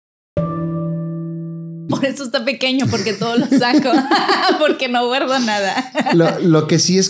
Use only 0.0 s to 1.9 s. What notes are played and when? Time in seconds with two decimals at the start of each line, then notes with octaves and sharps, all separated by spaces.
0.37 E3 D5